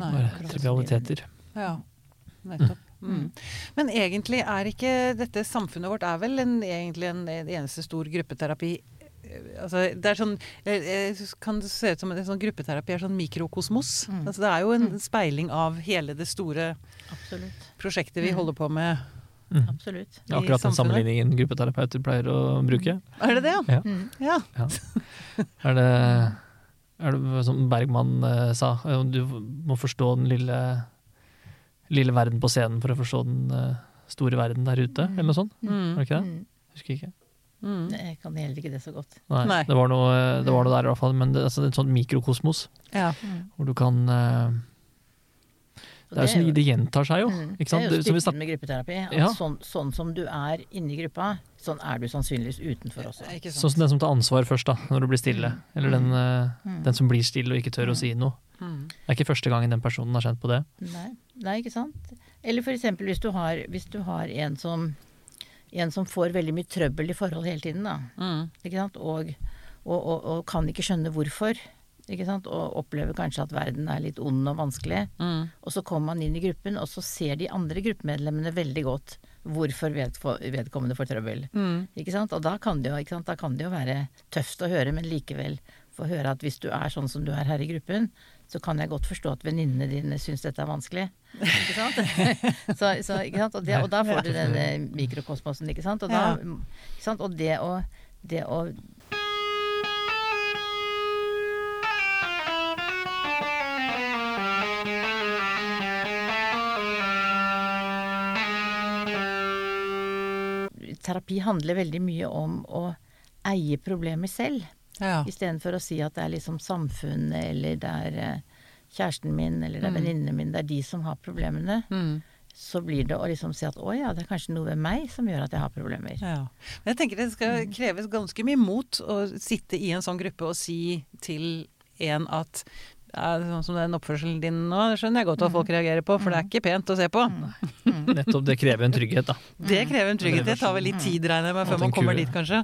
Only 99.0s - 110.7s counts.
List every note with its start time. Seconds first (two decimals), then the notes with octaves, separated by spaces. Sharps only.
99.12 G#4
99.84 G#4
100.08 A4
100.32 G#4
100.55 G#4
101.83 A4
101.91 G#4
101.99 G4
102.22 F4
102.39 D#4
102.46 E4
102.78 F4
102.88 F#4
103.06 F#4
103.24 D4
103.42 D4
103.60 C#4
103.77 C4
103.88 A#3
103.96 B3
104.13 A#3
104.37 G3
104.61 G#3
104.85 G#3
105.03 A3
105.21 G#3
105.39 G3
105.56 G#3
105.80 G3
106.04 G#3
106.28 A3
106.52 A#3
106.76 G#3
107.00 G3
108.35 A3
108.43 G#3
109.06 G#3
109.14 G3